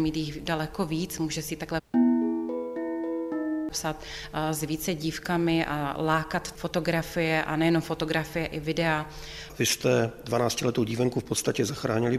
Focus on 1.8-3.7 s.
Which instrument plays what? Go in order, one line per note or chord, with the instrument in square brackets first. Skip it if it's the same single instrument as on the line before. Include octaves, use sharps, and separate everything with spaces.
[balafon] B3 [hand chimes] E4
[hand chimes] G#4
B4
E4
B4
D#4